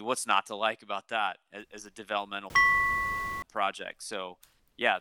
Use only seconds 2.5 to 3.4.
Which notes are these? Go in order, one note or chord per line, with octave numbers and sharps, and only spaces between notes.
C#6 B6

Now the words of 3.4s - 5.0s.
project? So, yeah,